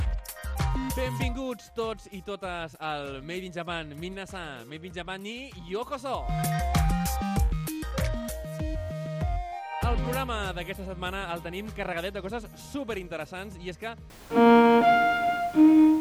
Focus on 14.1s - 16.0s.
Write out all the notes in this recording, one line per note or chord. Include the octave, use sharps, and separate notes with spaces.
A#3
F5
D#4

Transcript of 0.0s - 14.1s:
Benvinguts tots i totes al Made in Japan. Minna-san, Made in Japan ni yokoso! El programa d'aquesta setmana el tenim carregadet de coses super interessants i és que